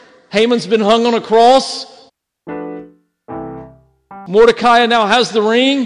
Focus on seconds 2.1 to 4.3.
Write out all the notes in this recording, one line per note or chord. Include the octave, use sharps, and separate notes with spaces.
F3 A3 D4 F#4 B4
C2 C3 E3 A3
G3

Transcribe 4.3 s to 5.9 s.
Mordecai now has the ring.